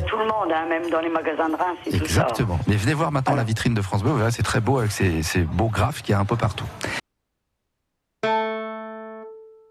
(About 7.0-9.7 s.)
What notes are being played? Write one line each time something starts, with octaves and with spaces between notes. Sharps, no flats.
A3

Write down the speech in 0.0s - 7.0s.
tout le monde, hein, même dans les magasins de Reims et tout ça. exactement. Mais venez voir maintenant la vitrine de France Bleu, voilà, c'est très beau avec ces, ces beaux graphes qu'il y a un peu partout.